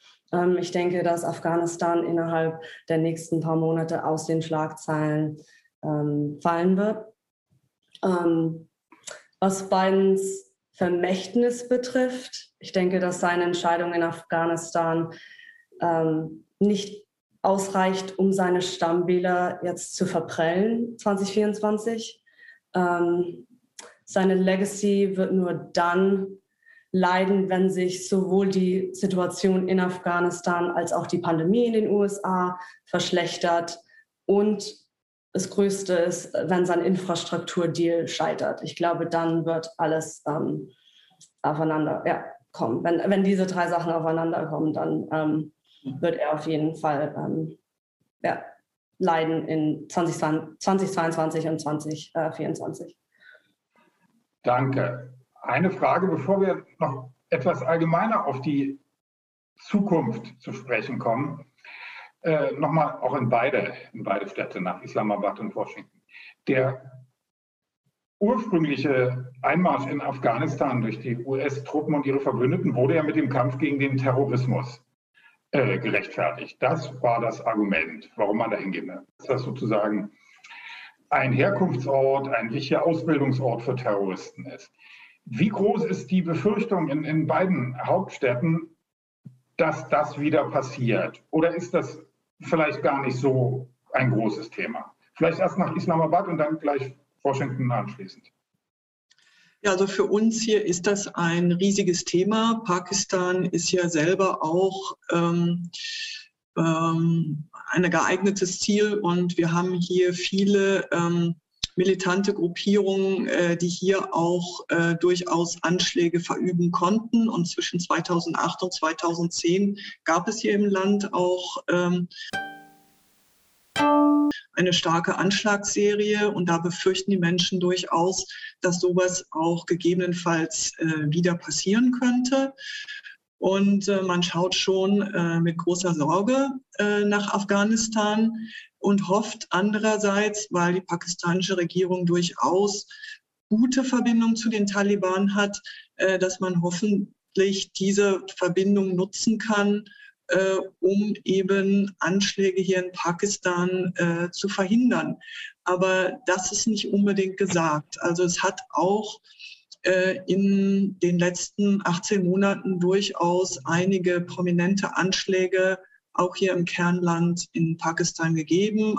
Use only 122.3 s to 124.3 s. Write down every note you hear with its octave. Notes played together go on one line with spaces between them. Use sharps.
G5
D4 E5 G5